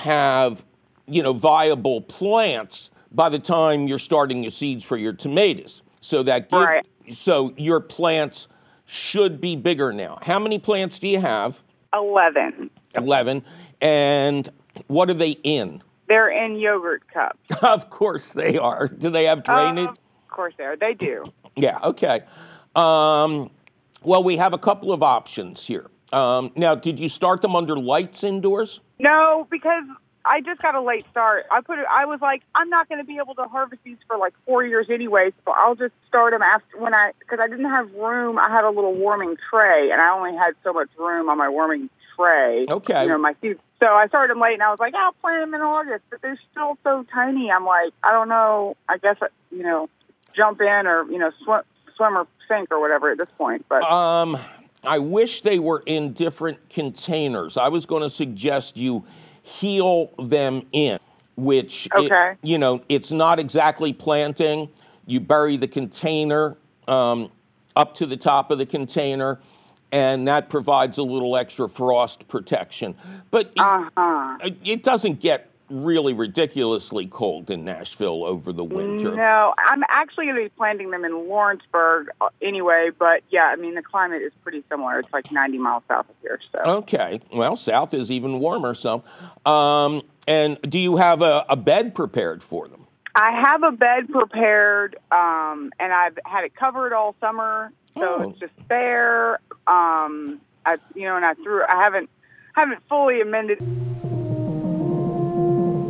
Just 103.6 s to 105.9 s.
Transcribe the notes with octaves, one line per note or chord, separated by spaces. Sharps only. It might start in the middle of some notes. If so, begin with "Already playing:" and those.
Already playing: B2 F4
B2
A#2 D#4
B2
D#3
F3
C#3 F4
D#3
C#3
D#3
C#3 F4
D#3
C#3
F3
D#3
C#3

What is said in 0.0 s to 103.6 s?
have, you know, viable plants by the time you're starting your seeds for your tomatoes. So that give, Right. so your plants should be bigger now. How many plants do you have? 11. 11. And what are they in? They're in yogurt cups. of course they are. Do they have drainage? Of course they are. They do. Yeah, okay. Um, well, we have a couple of options here. Um, now, did you start them under lights indoors? No, because I just got a late start. I put it. I was like, I'm not going to be able to harvest these for like four years anyway, so I'll just start them after when I because I didn't have room. I had a little warming tray, and I only had so much room on my warming tray. Okay. You know my seeds. So I started them late, and I was like, I'll plant them in August, but they're still so tiny. I'm like, I don't know. I guess you know, jump in or you know, swim, swim or sink or whatever at this point. But Um, I wish they were in different containers. I was going to suggest you heel them in, which, it- you know, it's not exactly planting. You bury the container um, up to the top of the container, and that provides a little extra frost protection. But it, uh huh. it doesn't get really ridiculously cold in Nashville over the winter. No, I'm actually going to be planting them in Lawrenceburg uh, anyway. But yeah, I mean the climate is pretty similar. It's like 90 miles south of here. So Okay. Well, south is even warmer. So, um, and do you have a, a bed prepared for them? I have a bed prepared, um, and I've had it covered all summer, so Oh. it's just there. Um, I, you know, and I threw. I haven't haven't fully amended